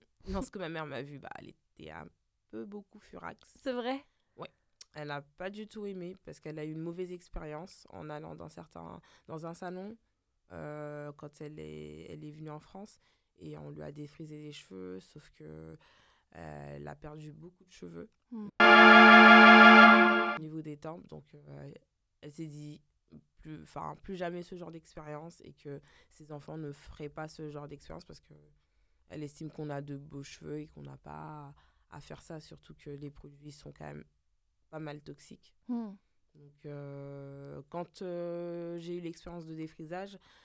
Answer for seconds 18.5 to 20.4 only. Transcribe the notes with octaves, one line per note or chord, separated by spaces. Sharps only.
A3 F4 D5 F5 G#5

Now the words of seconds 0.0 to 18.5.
Lorsque ma mère m'a vue, bah elle était un peu beaucoup furax. C'est vrai? Elle n'a pas du tout aimé parce qu'elle a eu une mauvaise expérience en allant dans certains, dans un salon euh, quand elle est, elle est venue en France et on lui a défrisé les cheveux, sauf que euh, elle a perdu beaucoup de cheveux au Hmm.